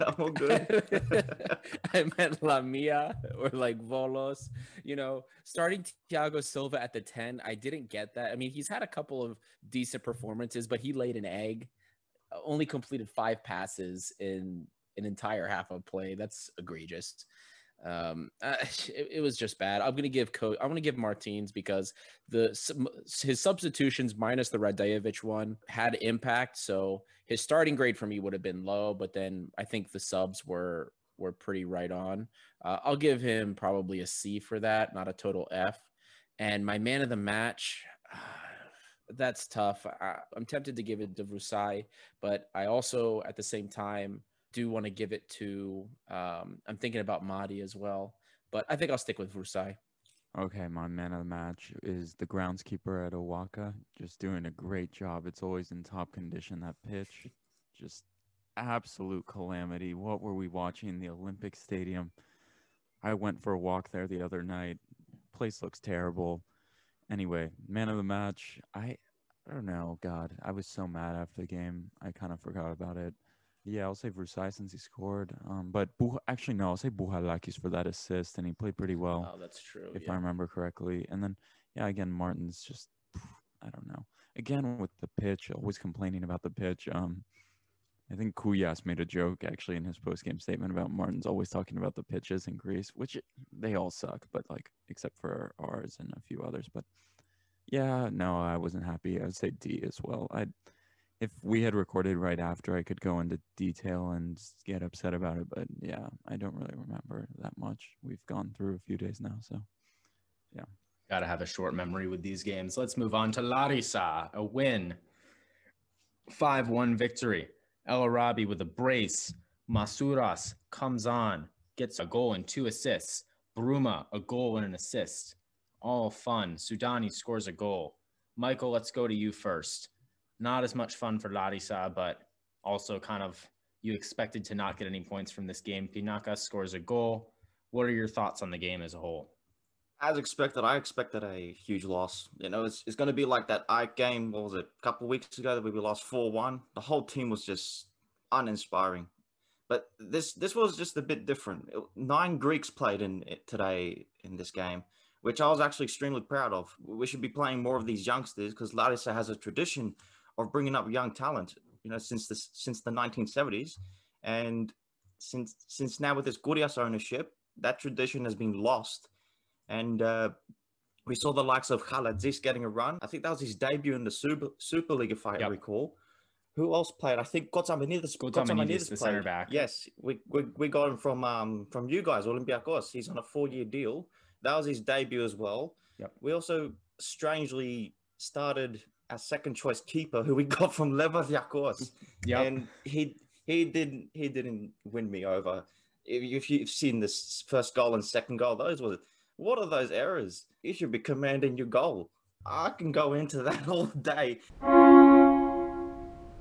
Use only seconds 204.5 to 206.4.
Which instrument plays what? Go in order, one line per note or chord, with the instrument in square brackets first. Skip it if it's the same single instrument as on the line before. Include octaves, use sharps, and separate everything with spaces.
[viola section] C#4 F4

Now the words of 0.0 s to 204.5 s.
I'm all good. I meant Lamia or like Volos. You know, starting Thiago Silva at the 10, I didn't get that. I mean, he's had a couple of decent performances, but he laid an egg. Only completed five passes in an entire half of play. That's egregious. Um, uh, it, it, was just bad. I'm gonna give coach. I'm gonna give Martins because the his substitutions minus the Radojevic one had impact. So his starting grade for me would have been low, but then I think the subs were were pretty right on. Uh, I'll give him probably a C for that, not a total F. And my man of the match. Uh, that's tough. I, am tempted to give it to Vrousai, but I also, at the same time, do want to give it to. Um, I'm thinking about Mady as well, but I think I'll stick with Vrousai. Okay, my man of the match is the groundskeeper at OAKA. Just doing a great job. It's always in top condition. That pitch, just absolute calamity. What were we watching? The Olympic Stadium. I went for a walk there the other night. Place looks terrible. Anyway, man of the match. I I don't know. God, I was so mad after the game. I kind of forgot about it. Yeah, I'll say since he scored. Um, but Buh- actually no, I'll say Bouchalakis for that assist, and he played pretty well. Oh, that's true. If yeah. I remember correctly. And then yeah, again, Martin's just I don't know. Again with the pitch, always complaining about the pitch. Um, I think Kougias made a joke actually in his post game statement about Martin's always talking about the pitches in Greece, which they all suck, but like except for ours and a few others. But yeah, no, I wasn't happy. I would say D as well. I if we had recorded right after, I could go into detail and get upset about it. But yeah, I don't really remember that much. We've gone through a few days now, so yeah. Got to have a short memory with these games. Let's move on to Larissa, a win, five-one victory. El Arabi with a brace. Masouras comes on, gets a goal and two assists. Bruma, a goal and an assist. All fun. Soudani scores a goal. Michael, let's go to you first not as much fun for Larissa, but also kind of you expected to not get any points from this game. Pinaka scores a goal. What are your thoughts on the game as a whole? As expected, I expected a huge loss. You know, it's, it's going to be like that AEK game. What was it? A couple weeks ago that we lost four one. The whole team was just uninspiring. But this this was just a bit different. Nine Greeks played in today in this game, which I was actually extremely proud of. We should be playing more of these youngsters because Larissa has a tradition of bringing up young talent, you know, since the since the 1970s, and since since now with this Kougias ownership, that tradition has been lost, and uh, we saw the likes of Khaladzis getting a run. I think that was his debut in the Super Super League, if I yep. recall. Who else played? I think Kotsamanides. Kotsamanides, the center back. Yes, we, we, we got him from um from you guys, Olympiacos. He's on a four year deal. That was his debut as well. Yep. We also strangely started our second choice keeper who we got from Levadiakos. yeah. And he he didn't he didn't win me over. If, if you've seen this first goal and second goal, those were what are those errors? You should be commanding your goal. I can go into that all day.